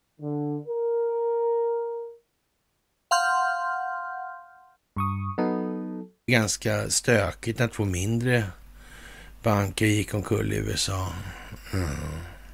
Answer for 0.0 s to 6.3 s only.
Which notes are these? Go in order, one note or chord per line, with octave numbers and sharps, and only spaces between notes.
D3
A#4
F5 F#5 C6 F6 G6
G2 C#6 D#6
F#3 B3 D#4 A4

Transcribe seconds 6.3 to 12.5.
ganska stökigt när två mindre banker gick omkull i USA. Mm.